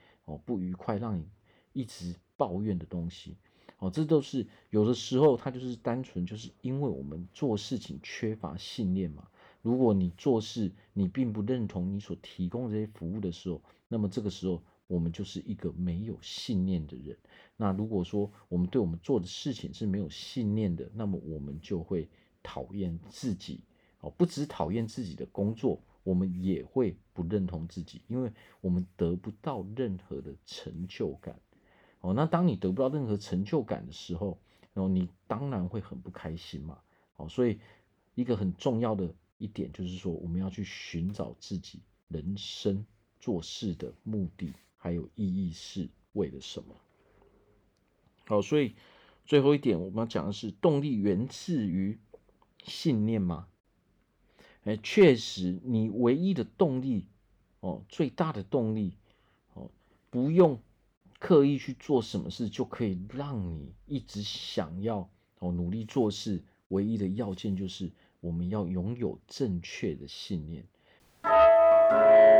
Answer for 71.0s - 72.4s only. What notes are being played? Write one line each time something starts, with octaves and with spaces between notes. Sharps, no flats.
E4 A4 D#5
C#6
A2 C#3 F4 E5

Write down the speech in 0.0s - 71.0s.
哦不愉快、让你一直抱怨的东西。哦，这都是有的时候，它就是单纯就是因为我们做事情缺乏信念嘛。如果你做事你并不认同你所提供这些服务的时候，那么这个时候我们就是一个没有信念的人。那如果说我们对我们做的事情是没有信念的，那么我们就会讨厌自己。哦，不只讨厌自己的工作，我们也会不认同自己，因为我们得不到任何的成就感。哦，那当你得不到任何成就感的时候，然后你当然会很不开心嘛。哦，所以一个很重要的一点就是说，我们要去寻找自己人生做事的目的还有意义是为了什么？好，所以最后一点我们要讲的是，动力源自于信念吗？哎，确实，你唯一的动力哦，最大的动力哦，不用刻意去做什么事，就可以让你一直想要哦努力做事。唯一的要件就是我们要拥有正确的信念。